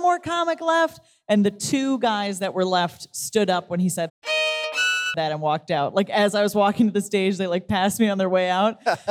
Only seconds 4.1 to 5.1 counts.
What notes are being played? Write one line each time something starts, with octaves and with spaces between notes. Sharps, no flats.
A#4 D#5
E6 F#6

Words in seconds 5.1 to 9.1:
that and walked out. Like as I was walking to the stage, they like passed me on their way out,